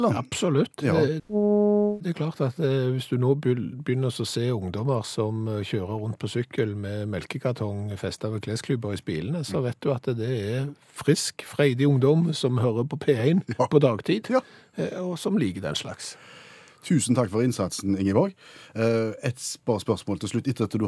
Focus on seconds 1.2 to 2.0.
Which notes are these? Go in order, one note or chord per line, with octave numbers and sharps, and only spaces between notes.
G#3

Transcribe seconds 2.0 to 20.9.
det er klart at eh, Hvis du nå begynner å se ungdommer som eh, kjører rundt på sykkel med melkekartong festa ved klesklyper i spilene, så vet du at det er frisk, freidig ungdom som hører på P1 Ja. på dagtid, Ja. eh, og som liker den slags. Tusen takk for innsatsen, Ingeborg. Eh, Et spørsmål til slutt, etter at du